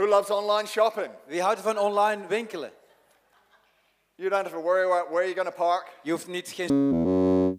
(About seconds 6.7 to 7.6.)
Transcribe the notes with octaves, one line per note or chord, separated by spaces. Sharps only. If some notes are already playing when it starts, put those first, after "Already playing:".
Already playing: C#3
E2
F#2